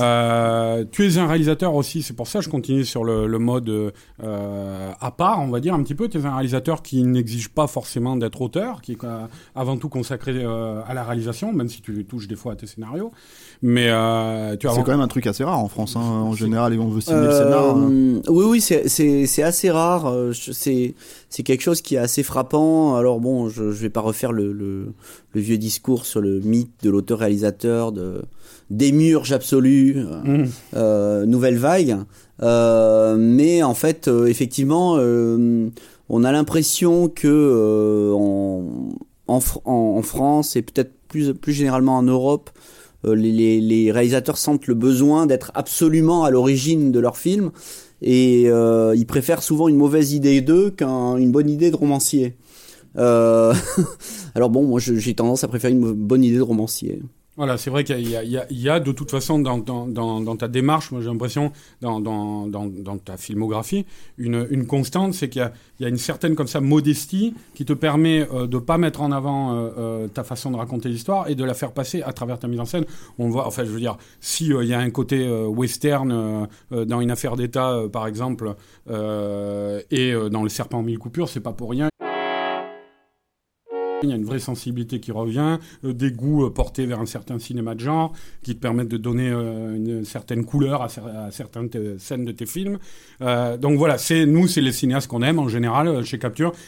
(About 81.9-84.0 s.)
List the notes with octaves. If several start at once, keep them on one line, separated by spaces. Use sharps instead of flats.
D#3 F#3 C#4 E4 G#4
C#4 F#4 A#4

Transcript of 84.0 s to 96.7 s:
Il y a une vraie sensibilité qui revient, des goûts portés vers un certain cinéma de genre qui te permettent de donner euh, une certaine couleur à, cer- à certaines scènes de tes films. Euh, donc voilà, c'est nous, c'est les cinéastes qu'on aime en général euh, chez Capture.